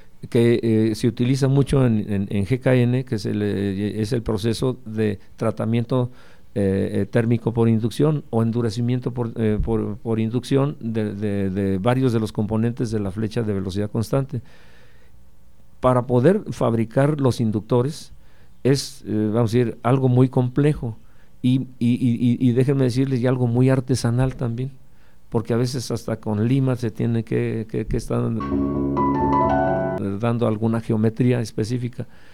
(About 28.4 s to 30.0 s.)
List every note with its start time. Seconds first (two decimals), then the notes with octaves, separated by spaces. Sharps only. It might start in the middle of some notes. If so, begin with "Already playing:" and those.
Already playing: C#2 C#6
28.51 C#2
28.74 C#2
28.97 C#2 B5
29.14 A5
29.20 C#2
29.33 B5
29.41 E5
29.44 C#2
29.49 F#5
29.66 F#3 G5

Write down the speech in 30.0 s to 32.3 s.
dando alguna geometría específica.